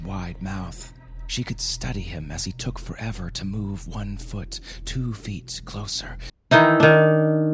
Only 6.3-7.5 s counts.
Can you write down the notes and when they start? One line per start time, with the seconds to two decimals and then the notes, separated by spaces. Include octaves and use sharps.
6.51 D#3 E3 D#4 E4
6.80 D#3 D4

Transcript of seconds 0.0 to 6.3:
wide mouth. She could study him as he took forever to move one foot, two feet closer,